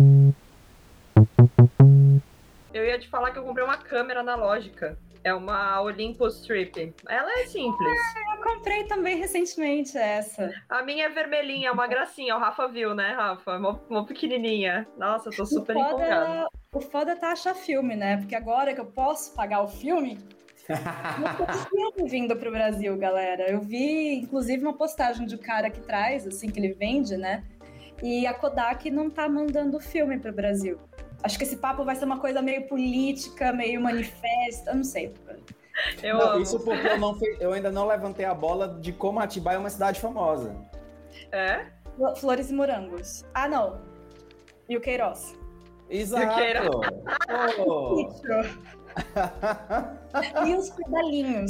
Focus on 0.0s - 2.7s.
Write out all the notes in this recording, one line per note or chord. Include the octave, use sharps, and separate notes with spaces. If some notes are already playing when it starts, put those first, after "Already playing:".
Already playing: C#3
A2
B2
B2
C#3